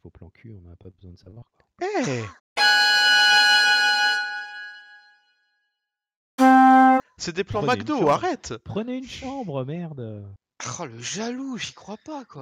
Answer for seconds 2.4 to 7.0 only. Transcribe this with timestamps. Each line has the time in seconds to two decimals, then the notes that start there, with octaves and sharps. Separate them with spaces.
2.57 G#5 F#6
6.39 C4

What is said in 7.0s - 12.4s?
C'est des plans Prenez McDo, arrête Prenez une chambre, merde. Oh, le jaloux, j'y crois pas, quoi.